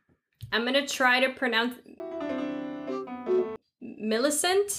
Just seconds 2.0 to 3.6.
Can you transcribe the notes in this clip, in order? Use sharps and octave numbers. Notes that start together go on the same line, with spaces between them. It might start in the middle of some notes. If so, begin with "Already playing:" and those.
Already playing: E4 F#4 G4
E4
D4
C4
D4
C4 G4
B3
A3 F#4
A3